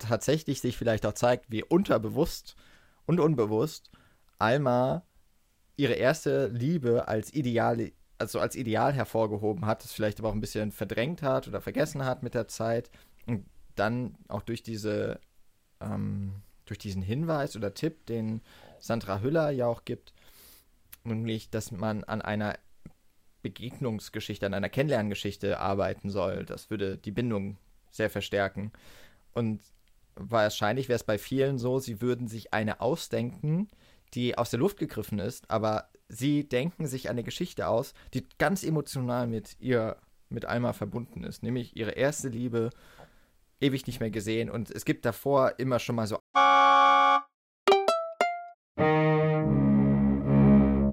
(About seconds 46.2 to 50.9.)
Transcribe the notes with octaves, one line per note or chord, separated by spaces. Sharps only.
C#4 F#5 C#6 D6
G4 G5
E5
F5
D#3
C#2
C#2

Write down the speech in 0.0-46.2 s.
tatsächlich sich vielleicht auch zeigt, wie unterbewusst und unbewusst Alma ihre erste Liebe als ideale also als Ideal hervorgehoben hat, das vielleicht aber auch ein bisschen verdrängt hat oder vergessen hat mit der Zeit und dann auch durch diese ähm, durch diesen Hinweis oder Tipp, den Sandra Hüller ja auch gibt, nämlich, dass man an einer Begegnungsgeschichte, an einer Kennenlerngeschichte arbeiten soll. Das würde die Bindung sehr verstärken. Und wahrscheinlich wäre es bei vielen so, sie würden sich eine ausdenken, die aus der Luft gegriffen ist, aber sie denken sich eine Geschichte aus, die ganz emotional mit ihr, mit Alma verbunden ist, nämlich ihre erste Liebe, ewig nicht mehr gesehen und es gibt davor immer schon mal so